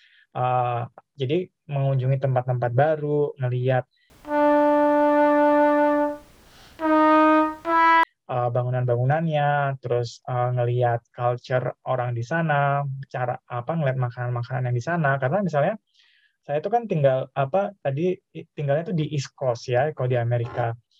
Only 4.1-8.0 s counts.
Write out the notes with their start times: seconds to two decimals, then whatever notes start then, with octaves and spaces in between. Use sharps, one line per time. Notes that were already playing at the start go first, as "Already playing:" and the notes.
4.27 D4
6.81 D#4
7.66 E4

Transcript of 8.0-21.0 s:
uh, bangunan-bangunannya, terus uh, ngelihat culture orang di sana, cara apa ngelihat makanan-makanan yang di sana. Karena misalnya saya itu kan tinggal apa tadi tinggalnya itu di East Coast ya, kalau di Amerika.